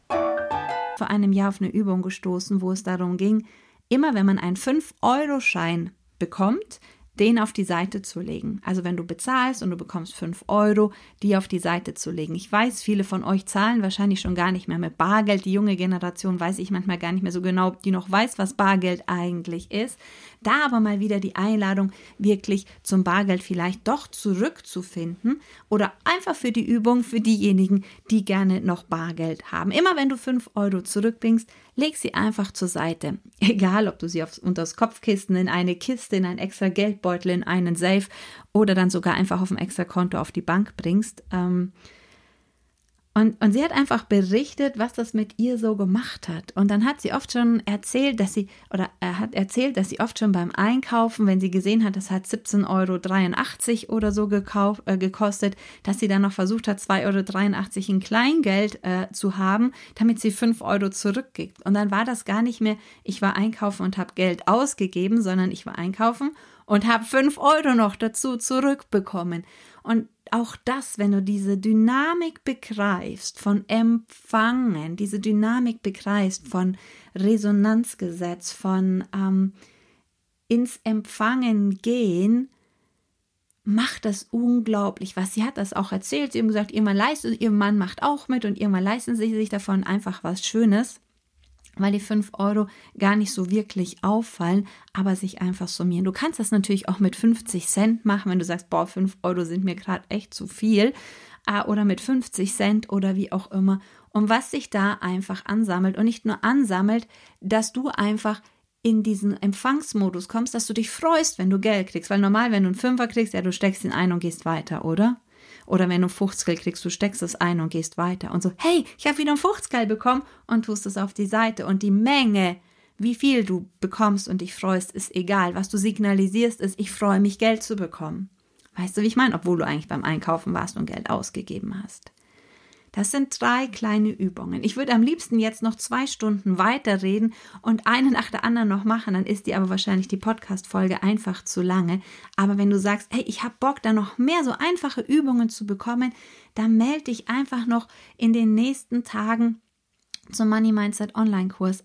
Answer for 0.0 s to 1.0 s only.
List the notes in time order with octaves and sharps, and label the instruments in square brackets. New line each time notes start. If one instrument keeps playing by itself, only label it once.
[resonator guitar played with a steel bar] A#3 D5 G#5 [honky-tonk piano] E4 F#5 C#6
[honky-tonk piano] G6
[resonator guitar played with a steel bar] D3 B3 [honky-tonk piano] G#5 A5
[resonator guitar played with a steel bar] B4 F5